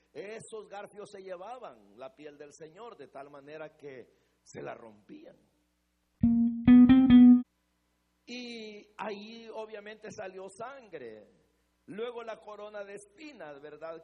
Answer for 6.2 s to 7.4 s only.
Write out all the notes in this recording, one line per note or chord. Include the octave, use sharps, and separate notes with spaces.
A#3
B3
C4
B3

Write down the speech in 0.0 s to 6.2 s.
esos garfios se llevaban la piel del Señor de tal manera que se la rompían.